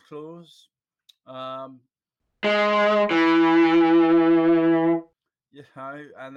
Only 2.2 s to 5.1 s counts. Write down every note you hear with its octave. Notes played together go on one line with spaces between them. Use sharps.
G#3
E3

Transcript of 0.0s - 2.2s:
clause. Um,